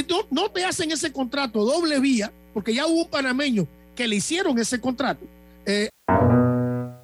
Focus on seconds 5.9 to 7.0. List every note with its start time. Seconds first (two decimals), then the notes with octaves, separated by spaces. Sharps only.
6.08 F#2
6.14 G2
6.19 B2
6.24 A#2
6.30 B2